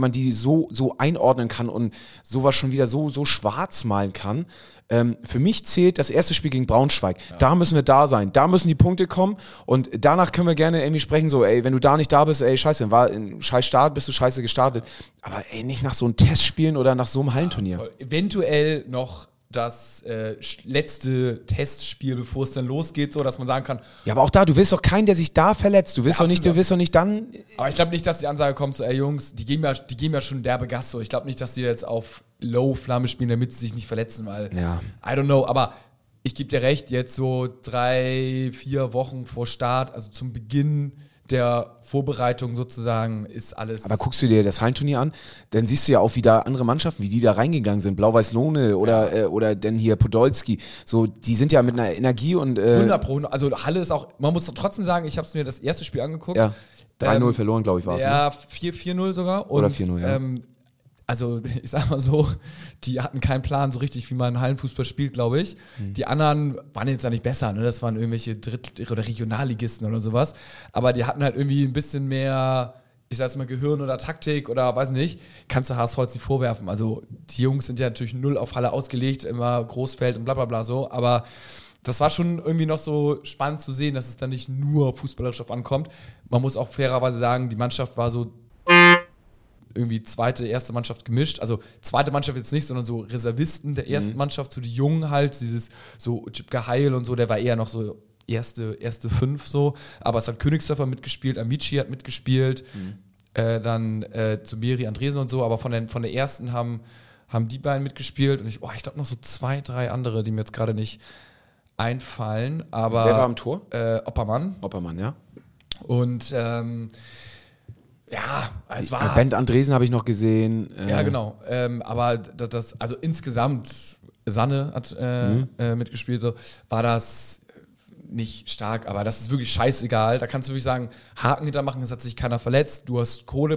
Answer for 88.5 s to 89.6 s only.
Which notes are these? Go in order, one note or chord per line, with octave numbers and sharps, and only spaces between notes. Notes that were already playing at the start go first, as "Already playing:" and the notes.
F3 F4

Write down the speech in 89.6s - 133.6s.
irgendwie zweite, erste Mannschaft gemischt. Also zweite Mannschaft jetzt nicht, sondern so Reservisten der ersten Mannschaft, so die Jungen halt, dieses so Chipka Heil und so, der war eher noch so erste, erste fünf so. Aber es hat Königsdörfer mitgespielt, Amici hat mitgespielt, äh, dann äh, Zuberi, Andresen und so, aber von, den, von der ersten haben, haben die beiden mitgespielt und ich, oh, ich glaube noch so zwei, drei andere, die mir jetzt gerade nicht einfallen, aber Wer war am Tor? äh, Oppermann Oppermann, ja. und ähm, ja, es war Bent Andresen habe ich noch gesehen. Äh, ja, genau. Ähm, aber das, das, also insgesamt, Sanne hat äh, Mhm. äh, mitgespielt, so, war das nicht stark, aber das ist wirklich scheißegal. Da kannst du wirklich sagen, Haken hintermachen, es hat sich keiner verletzt, du hast Kohle